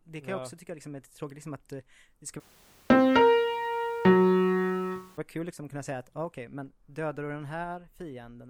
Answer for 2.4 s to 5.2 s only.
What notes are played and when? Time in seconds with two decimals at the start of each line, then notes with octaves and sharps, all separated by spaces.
2.90 C4
3.16 A#4
4.05 F#3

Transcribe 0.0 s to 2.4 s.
det kan jag Ja. också tycka liksom är tråkigt liksom att det ska